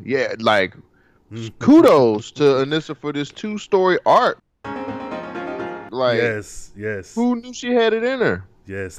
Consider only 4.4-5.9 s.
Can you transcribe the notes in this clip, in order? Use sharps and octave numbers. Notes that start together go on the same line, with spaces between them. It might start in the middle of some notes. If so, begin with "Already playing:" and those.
G#2 C#4
C4
G#2 C4
C4
F3 C4 D#4
C#4
F3 C#4 F4
D#4 G4
G#2 F4 G#4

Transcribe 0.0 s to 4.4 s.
Yeah. Like Kudos to Anissa for this two story arc.